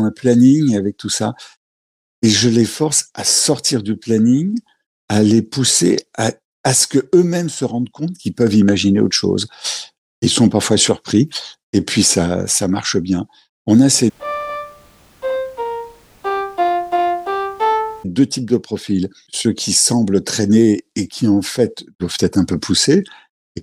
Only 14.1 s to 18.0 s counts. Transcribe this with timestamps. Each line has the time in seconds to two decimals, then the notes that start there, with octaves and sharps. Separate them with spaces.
14.22 D5
15.23 C5
15.58 A#4
16.25 G4
16.58 F4
16.92 F4
17.27 G4
17.60 A4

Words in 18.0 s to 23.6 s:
deux types de profils, ceux qui semblent traîner et qui en fait doivent être un peu poussés, et